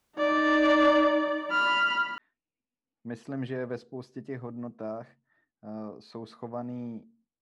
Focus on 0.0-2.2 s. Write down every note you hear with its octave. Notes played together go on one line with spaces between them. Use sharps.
D#4 D5
B5 F6